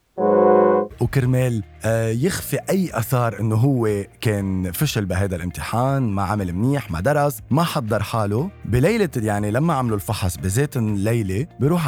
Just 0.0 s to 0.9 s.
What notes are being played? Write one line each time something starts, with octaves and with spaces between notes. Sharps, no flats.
G#2 F#3 G#3 F#4 B4 C5